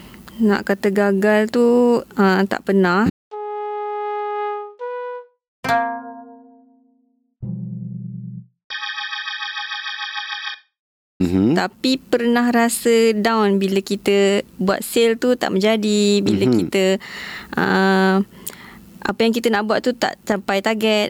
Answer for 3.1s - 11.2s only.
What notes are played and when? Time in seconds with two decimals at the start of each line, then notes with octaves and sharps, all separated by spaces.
3.33 G#4
4.81 B4
5.64 A#3 C4
7.42 B2 E3 F3 G3
8.70 G#5 C#6 D#6 G6 A6 A#6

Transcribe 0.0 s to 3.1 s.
Nak kata gagal tu uh, tak pernah.